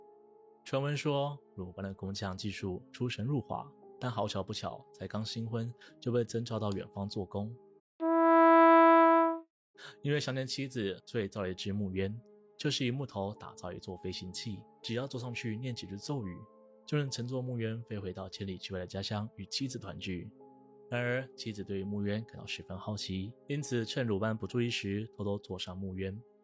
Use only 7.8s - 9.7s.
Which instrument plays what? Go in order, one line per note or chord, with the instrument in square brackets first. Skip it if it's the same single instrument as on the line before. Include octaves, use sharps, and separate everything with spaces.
[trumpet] E4